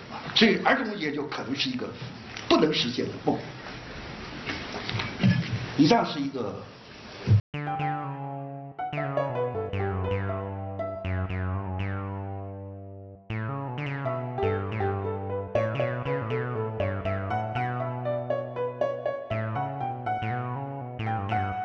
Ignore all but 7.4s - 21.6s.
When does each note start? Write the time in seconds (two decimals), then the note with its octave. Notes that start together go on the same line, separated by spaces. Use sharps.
7.54 D3
7.67 G5
7.79 D3 G5
8.04 C#3
8.79 F#5
8.93 D3 E5
9.04 C#3
9.17 C#5
9.29 B2
9.35 B4
9.54 G2 A4
9.73 G2
9.80 G4
9.92 F#2
10.04 B4
10.11 G2
10.29 E5
10.79 E5
11.05 F#2
11.29 F#2
11.55 G2
11.66 F#2
11.79 G2
13.30 A2
13.49 C#3
13.68 B2
13.78 D3
13.86 C#3
14.05 B2 E5
14.38 G4
14.43 G2 A4
14.72 A2
14.80 G2 G4
15.04 A4
15.30 B4
15.55 A2 C#5
15.75 C#3
15.80 B2 C#5
16.05 C#3 B4
16.22 A2
16.30 B2 A4
16.55 A2 A4
16.80 G2 C#5
17.05 G2 E5
17.30 A2 F#5
17.55 B2 F#5
17.80 E5
18.05 D5
18.30 C#5
18.56 B4
18.81 C#5
19.06 C#5
19.30 A2 E5
19.55 C#3 F#5
19.81 B2 G5
20.06 A2 F#5
20.22 A2
20.31 B2
20.56 C#3
20.81 B2
20.99 A2
21.06 G5
21.18 G2
21.29 A2 F#5
21.37 G2